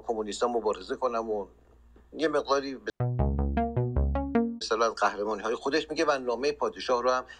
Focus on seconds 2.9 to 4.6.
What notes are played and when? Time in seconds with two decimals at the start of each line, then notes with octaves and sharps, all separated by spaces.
3.00 B2
3.19 C#2
3.38 C#2
3.57 A#3
3.77 B2
3.96 C#2
4.15 C#4
4.35 A#3